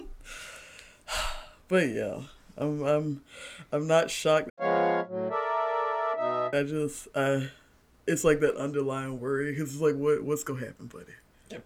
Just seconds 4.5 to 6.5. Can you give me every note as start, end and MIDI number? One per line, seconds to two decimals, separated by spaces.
4.60 5.00 53
4.60 5.00 56
4.60 5.00 59
4.60 5.00 73
4.60 5.00 77
5.07 5.28 45
5.07 5.28 54
5.30 6.13 69
5.30 6.13 70
5.30 6.13 74
5.30 6.13 76
6.17 6.47 47
6.17 6.47 63
6.17 6.47 76